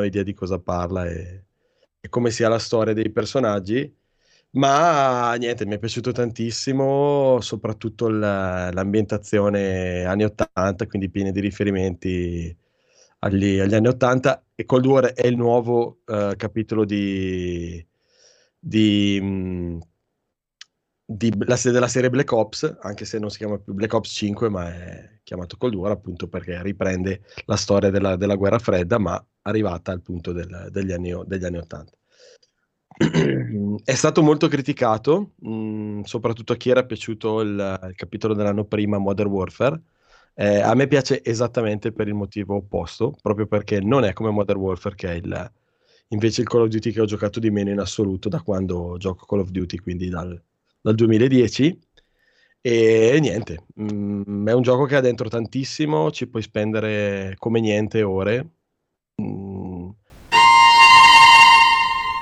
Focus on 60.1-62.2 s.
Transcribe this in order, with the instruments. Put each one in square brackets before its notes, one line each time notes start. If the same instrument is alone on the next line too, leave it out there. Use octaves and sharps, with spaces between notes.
[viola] A#5 C6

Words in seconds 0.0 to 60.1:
idea di cosa parla e, e come sia la storia dei personaggi. Ma niente, mi è piaciuto tantissimo, soprattutto l- l'ambientazione anni 80, quindi piena di riferimenti agli, agli anni 80 e Cold War è il nuovo eh, capitolo di, di, mh, di- la della serie Black Ops, anche se non si chiama più Black Ops 5, ma è chiamato Cold War appunto perché riprende la storia della, della guerra fredda, ma arrivata al punto del- degli, anni, degli anni 80. È stato molto criticato, mh, soprattutto a chi era piaciuto il, il capitolo dell'anno prima, Modern Warfare. Eh, a me piace esattamente per il motivo opposto, proprio perché non è come Modern Warfare, che è il, invece il Call of Duty che ho giocato di meno in assoluto da quando gioco Call of Duty, quindi dal, dal 2010. E niente, mh, è un gioco che ha dentro tantissimo, ci puoi spendere come niente ore, mh,